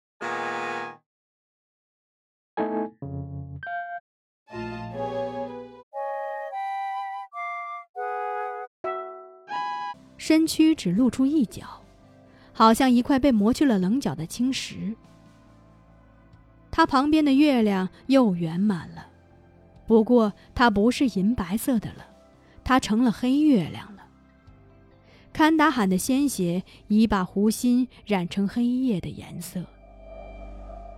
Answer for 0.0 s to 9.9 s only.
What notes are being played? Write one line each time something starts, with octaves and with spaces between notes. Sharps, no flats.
A#2 D#3 G#3 B3 G#5
A3 B3 D#4 E4 A4 G#5
F2 C#3
F5 G6
A#1 A2 F4 D#5 A5
B3 G4 G#4 C#5 G#5
B4
C#5 D#5 G#5
G5 B5
F5 D6
G#4 B4 F#5
F#4 E5
G#5 B5